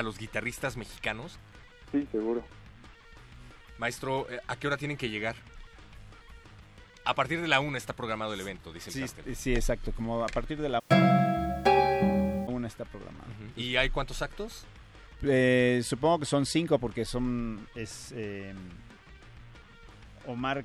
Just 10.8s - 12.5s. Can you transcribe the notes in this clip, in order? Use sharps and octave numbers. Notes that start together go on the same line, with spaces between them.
C#3 F#3 G3 E4 C#5 F5
C#2
G4 C#5 G#5
D#1 G3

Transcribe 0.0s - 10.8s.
los guitarristas mexicanos? Sí, seguro. Maestro, eh, ¿a qué hora tienen que llegar? A partir de la una está programado el evento, dice el Sí, cartel. sí, exacto. Como a partir de la